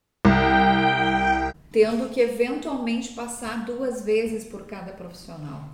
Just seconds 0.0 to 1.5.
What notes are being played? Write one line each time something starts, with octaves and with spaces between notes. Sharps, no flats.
C2 G5